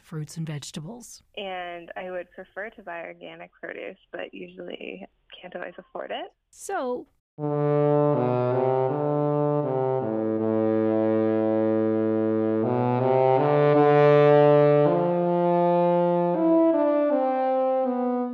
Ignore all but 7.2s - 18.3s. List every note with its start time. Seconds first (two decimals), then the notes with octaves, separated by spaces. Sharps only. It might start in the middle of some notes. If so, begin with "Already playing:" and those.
7.40 D3
8.14 B2
8.52 C3
8.89 D3
9.64 C3
10.02 A2
10.40 A2
12.64 B2
13.00 C3
13.38 D3
13.75 D3
14.87 F3
16.36 E4
16.74 D4
17.11 C4
17.86 B3